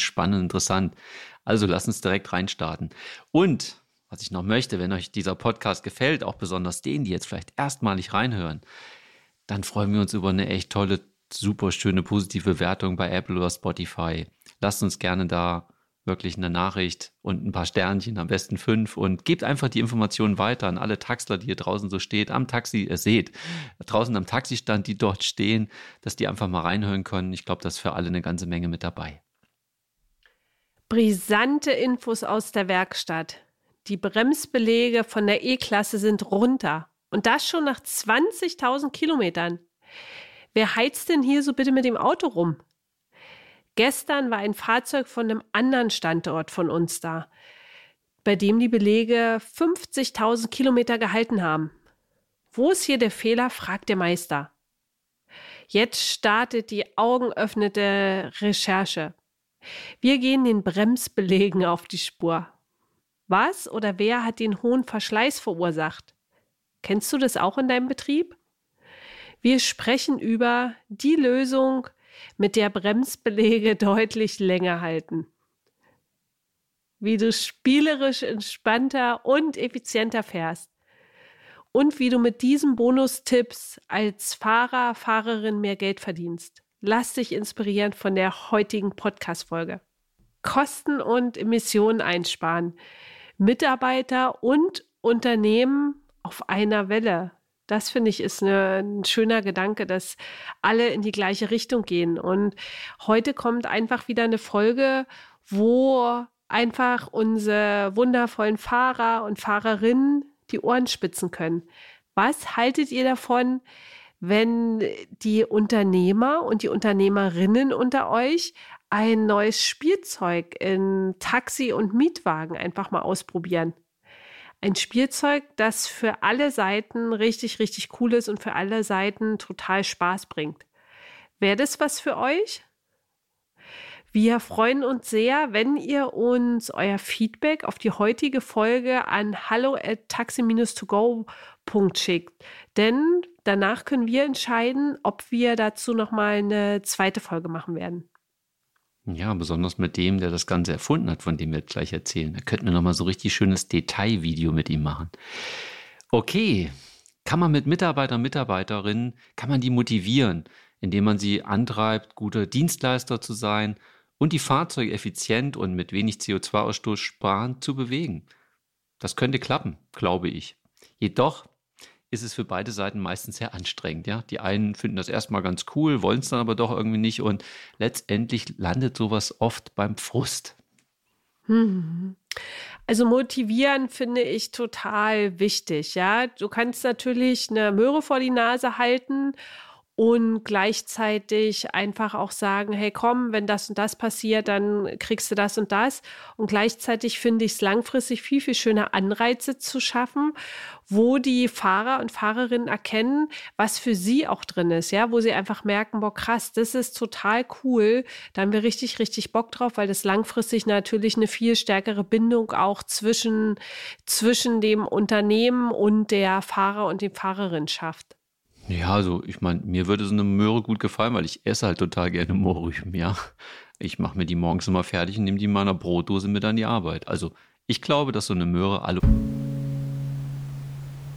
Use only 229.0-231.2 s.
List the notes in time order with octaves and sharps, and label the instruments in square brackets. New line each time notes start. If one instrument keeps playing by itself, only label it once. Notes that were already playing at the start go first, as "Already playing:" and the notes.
[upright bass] C#3 A3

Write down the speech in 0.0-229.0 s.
spannend und interessant. Also lass uns direkt reinstarten. Und was ich noch möchte, wenn euch dieser Podcast gefällt, auch besonders denen, die jetzt vielleicht erstmalig reinhören, dann freuen wir uns über eine echt tolle, super schöne, positive Wertung bei Apple oder Spotify. Lasst uns gerne da wirklich eine Nachricht und ein paar Sternchen, am besten fünf und gebt einfach die Informationen weiter an alle Taxler, die hier draußen so steht, am Taxi, äh, seht, draußen am Taxistand, die dort stehen, dass die einfach mal reinhören können. Ich glaube, da ist für alle eine ganze Menge mit dabei. Brisante Infos aus der Werkstatt. Die Bremsbelege von der E-Klasse sind runter. Und das schon nach 20.000 Kilometern. Wer heizt denn hier so bitte mit dem Auto rum? Gestern war ein Fahrzeug von einem anderen Standort von uns da, bei dem die Belege 50.000 Kilometer gehalten haben. Wo ist hier der Fehler, fragt der Meister. Jetzt startet die augenöffnete Recherche. Wir gehen den Bremsbelegen auf die Spur. Was oder wer hat den hohen Verschleiß verursacht? Kennst du das auch in deinem Betrieb? Wir sprechen über die Lösung, mit der Bremsbelege deutlich länger halten. Wie du spielerisch entspannter und effizienter fährst. Und wie du mit diesen Bonustipps als Fahrer, Fahrerin mehr Geld verdienst. Lass dich inspirieren von der heutigen Podcast-Folge. Kosten und Emissionen einsparen. Mitarbeiter und Unternehmen auf einer Welle. Das finde ich ist eine, ein schöner Gedanke, dass alle in die gleiche Richtung gehen. Und heute kommt einfach wieder eine Folge, wo einfach unsere wundervollen Fahrer und Fahrerinnen die Ohren spitzen können. Was haltet ihr davon, wenn die Unternehmer und die Unternehmerinnen unter euch ein neues Spielzeug in Taxi und Mietwagen einfach mal ausprobieren? Ein Spielzeug, das für alle Seiten richtig, richtig cool ist und für alle Seiten total Spaß bringt. Wäre das was für euch? Wir freuen uns sehr, wenn ihr uns euer Feedback auf die heutige Folge an hallo at taxi-to-go schickt. Denn danach können wir entscheiden, ob wir dazu nochmal eine zweite Folge machen werden. Ja, besonders mit dem, der das Ganze erfunden hat, von dem wir gleich erzählen. Da könnten wir nochmal so richtig schönes Detailvideo mit ihm machen. Okay, kann man mit Mitarbeitern, Mitarbeiterinnen, kann man die motivieren, indem man sie antreibt, gute Dienstleister zu sein und die Fahrzeuge effizient und mit wenig CO2-Ausstoß sparend zu bewegen. Das könnte klappen, glaube ich. Jedoch ist es für beide Seiten meistens sehr anstrengend. Ja, die einen finden das erstmal ganz cool, wollen es dann aber doch irgendwie nicht und letztendlich landet sowas oft beim Frust. Hm. Also motivieren finde ich total wichtig. Ja, du kannst natürlich eine Möhre vor die Nase halten und gleichzeitig einfach auch sagen, hey komm, wenn das und das passiert, dann kriegst du das und das. Und gleichzeitig finde ich es langfristig viel, viel schöner, Anreize zu schaffen, wo die Fahrer und Fahrerinnen erkennen, was für sie auch drin ist, ja, wo sie einfach merken, boah, krass, das ist total cool. Da haben wir richtig, richtig Bock drauf, weil das langfristig natürlich eine viel stärkere Bindung auch zwischen, zwischen dem Unternehmen und der Fahrer und dem Fahrerin schafft. Ja, also ich meine, mir würde so eine Möhre gut gefallen, weil ich esse halt total gerne Mohrrüben, ja. Ich mache mir die morgens immer fertig und nehme die in meiner Brotdose mit an die Arbeit. Also ich glaube, dass so eine Möhre alle